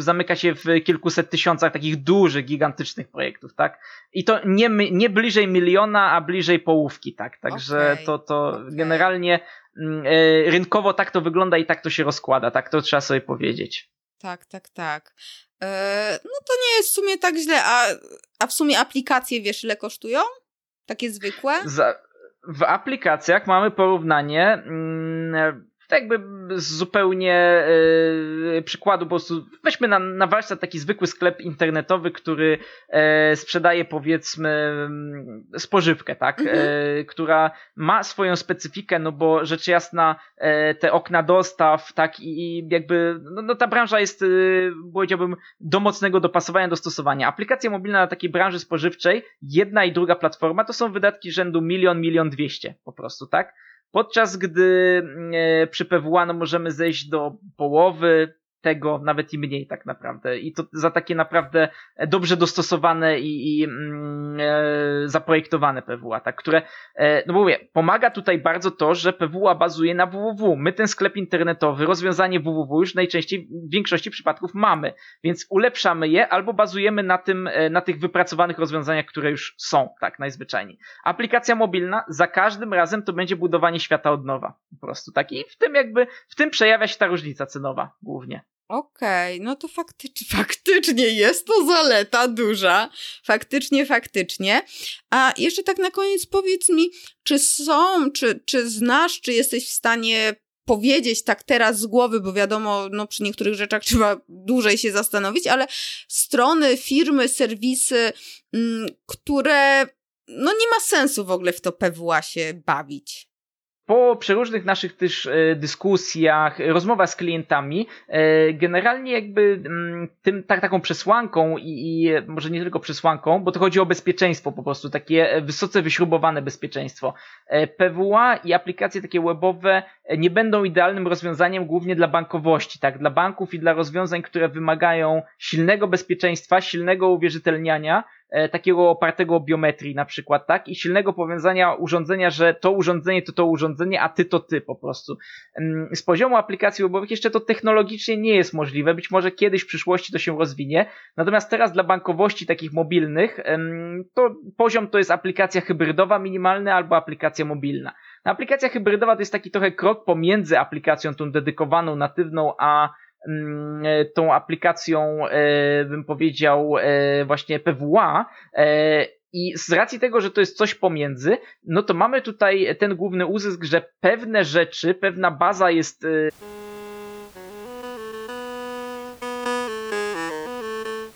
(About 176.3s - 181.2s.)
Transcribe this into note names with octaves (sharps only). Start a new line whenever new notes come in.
G#3
F#3
G#3
B3
B3
A3
A3
B3
B3
B3
A3
G#3
E3
D#3
B3
A3
A3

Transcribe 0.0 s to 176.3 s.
zamyka się w kilkuset tysiącach takich dużych, gigantycznych projektów, tak? I to nie, nie bliżej miliona, a bliżej połówki, tak? Także okay. to, to okay. generalnie rynkowo tak to wygląda i tak to się rozkłada, tak to trzeba sobie powiedzieć. Tak, tak, tak. E, no to nie jest w sumie tak źle, a, a w sumie aplikacje wiesz ile kosztują? Takie zwykłe? Za, w aplikacjach mamy porównanie. Jakby zupełnie yy, przykładu, po prostu weźmy na, na warsztat taki zwykły sklep internetowy, który e, sprzedaje powiedzmy mm, spożywkę, tak, mhm. e, która ma swoją specyfikę, no bo rzecz jasna e, te okna dostaw, tak i, jakby, no, no, ta branża jest, e, powiedziałbym, do mocnego dopasowania, dostosowania. Aplikacja mobilna na takiej branży spożywczej, jedna i druga platforma, to są wydatki rzędu milion, milion dwieście po prostu, tak? Podczas gdy e, przy PWA no, możemy zejść do połowy, tego, nawet i mniej tak naprawdę. I to za takie naprawdę dobrze dostosowane i, i mm, e, zaprojektowane PWA, tak, które, e, no bo mówię, pomaga tutaj bardzo to, że PWA bazuje na www. My ten sklep internetowy, rozwiązanie www już najczęściej w większości przypadków mamy, więc ulepszamy je albo bazujemy na tym, e, na tych wypracowanych rozwiązaniach, które już są, tak, najzwyczajniej. Aplikacja mobilna za każdym razem to będzie budowanie świata od nowa, po prostu, tak, i w tym jakby, w tym przejawia się ta różnica cenowa głównie. Okej, okay, no to faktycznie, faktycznie jest to zaleta duża. Faktycznie, faktycznie. A jeszcze tak na koniec powiedz mi, czy są, czy, czy znasz, czy jesteś w stanie powiedzieć tak teraz z głowy, bo wiadomo, no przy niektórych rzeczach trzeba dłużej się zastanowić, ale strony, firmy, serwisy, mm, które no nie ma sensu w ogóle w to PWA się bawić po przeróżnych naszych też e, dyskusjach, rozmowach z klientami, e, generalnie jakby mm, tym, tak, taką przesłanką i, i może nie tylko przesłanką, bo to chodzi o bezpieczeństwo po prostu, takie wysoce wyśrubowane bezpieczeństwo. E, PWA i aplikacje takie webowe nie będą idealnym rozwiązaniem głównie dla bankowości, tak, dla banków i dla rozwiązań, które wymagają silnego bezpieczeństwa, silnego uwierzytelniania, E, takiego opartego o biometrii na przykład, tak? I silnego powiązania urządzenia, że to urządzenie to to urządzenie, a ty to ty po prostu. Z poziomu aplikacji webowych jeszcze to technologicznie nie jest możliwe, być może kiedyś w przyszłości to się rozwinie, natomiast teraz dla bankowości takich mobilnych to poziom to jest aplikacja hybrydowa minimalna albo aplikacja mobilna. Aplikacja hybrydowa to jest taki trochę krok pomiędzy aplikacją tą dedykowaną, natywną, a Mm, e, tą aplikacją, e, bym powiedział, e, właśnie PWA. I z racji tego, że to jest coś pomiędzy, no to mamy tutaj ten główny uzysk, że pewne rzeczy, pewna baza jest